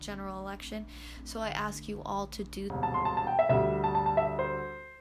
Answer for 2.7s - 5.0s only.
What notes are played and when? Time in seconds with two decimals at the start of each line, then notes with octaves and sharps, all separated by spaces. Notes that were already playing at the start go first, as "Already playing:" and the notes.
Already playing: E1 D2 C3 G3
2.83 A5
2.94 C6
3.05 A5
3.17 A5
3.27 G5
3.39 E5
3.49 D2 D3 G3 E5
3.84 A5
3.95 A5
4.06 A5
4.17 E5
4.39 C5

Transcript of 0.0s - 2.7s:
general election, so I ask you all to do